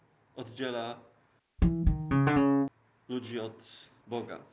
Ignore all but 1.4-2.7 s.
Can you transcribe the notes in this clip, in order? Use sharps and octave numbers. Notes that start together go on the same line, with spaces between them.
E3
D#3
C#3
D3
C#3